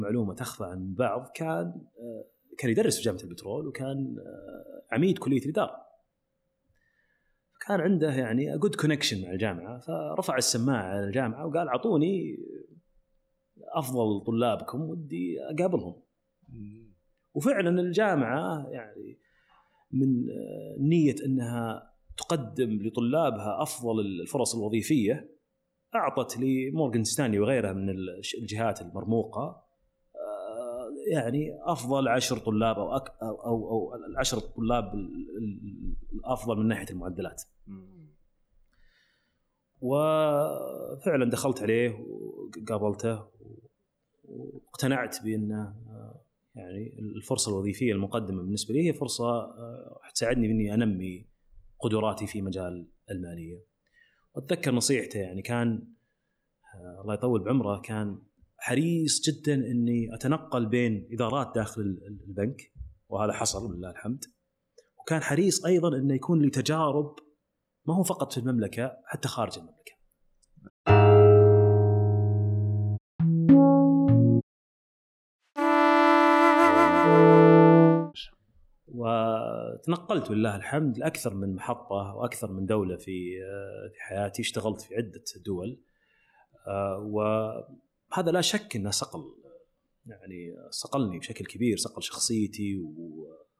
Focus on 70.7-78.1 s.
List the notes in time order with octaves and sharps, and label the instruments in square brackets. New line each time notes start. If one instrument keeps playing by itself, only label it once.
[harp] G#2 E4 G4 F5 E6
[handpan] E3
C#4
A#2
[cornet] D4 [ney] E4
[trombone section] F2
[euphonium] E3 [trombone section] A4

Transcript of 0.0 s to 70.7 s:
معلومة تخفى عن البعض كان آه، كان يدرس في جامعة البترول وكان آه، عميد كلية الإدارة. كان عنده يعني good connection مع الجامعة فرفع السماعة على الجامعة وقال أعطوني أفضل طلابكم ودي أقابلهم وفعلا الجامعة يعني من آه، نية أنها تقدم لطلابها أفضل الفرص الوظيفية أعطت لمورغان ستانلي وغيرها من الجهات المرموقة آه، يعني أفضل عشر طلاب أو أك أو أو, أو العشر طلاب ال- ال- الأفضل من ناحية المعدلات. وفعلا دخلت عليه وقابلته واقتنعت بأنه آه، يعني الفرصة الوظيفية المقدمة بالنسبة لي هي فرصة آه، حتساعدني بإني أنمي قدراتي في مجال المالية. وأتذكر نصيحته يعني كان آه، الله يطول بعمره كان حريص جدا إني أتنقل بين إدارات داخل ال- ال- البنك وهذا حصل ولله الحمد. وكان حريص أيضا إنه يكون لي تجارب ما هو فقط في المملكة حتى خارج المملكة. ما